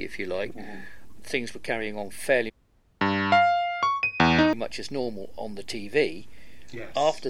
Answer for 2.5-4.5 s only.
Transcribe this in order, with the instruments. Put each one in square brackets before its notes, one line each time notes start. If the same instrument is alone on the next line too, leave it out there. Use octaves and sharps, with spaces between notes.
[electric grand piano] G2
F5
C#6
D#7
E2
D#4